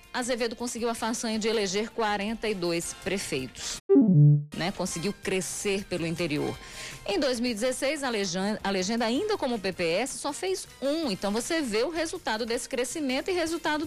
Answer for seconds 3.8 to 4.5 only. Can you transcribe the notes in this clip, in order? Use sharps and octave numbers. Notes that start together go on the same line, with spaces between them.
G4
C#4
A3
F#3
D3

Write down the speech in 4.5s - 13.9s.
né? Conseguiu crescer pelo interior. Em 2016, a legenda, a legenda, ainda como PPS, só fez um. Então você vê o resultado desse crescimento e resultado